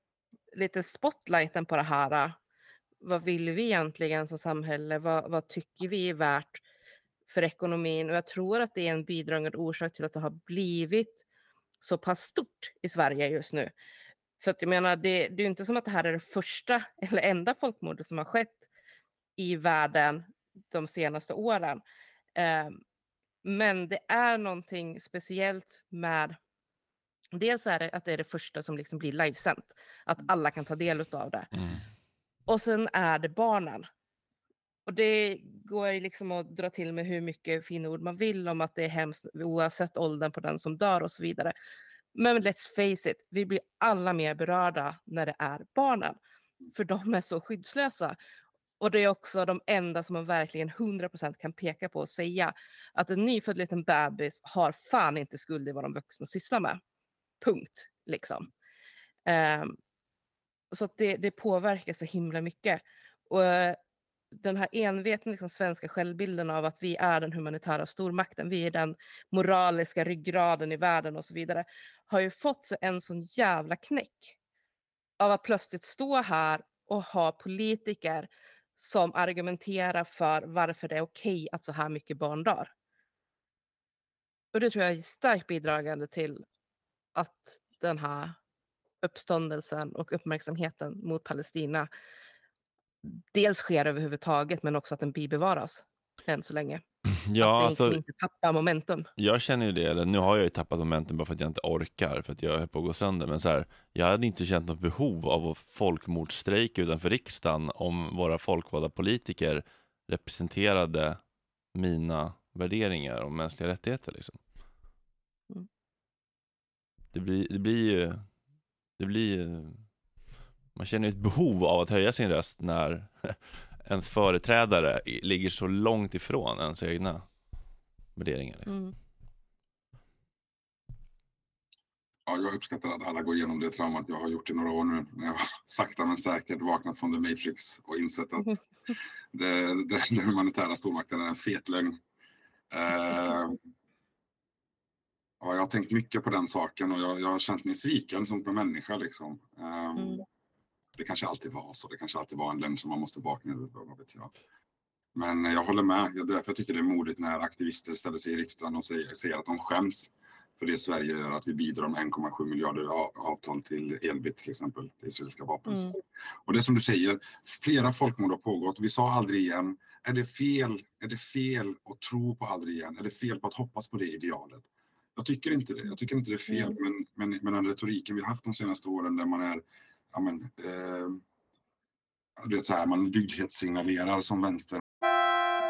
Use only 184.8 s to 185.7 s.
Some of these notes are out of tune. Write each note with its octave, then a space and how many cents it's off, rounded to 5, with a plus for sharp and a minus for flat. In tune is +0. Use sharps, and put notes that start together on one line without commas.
F4 +0 E5 +0 G5 +0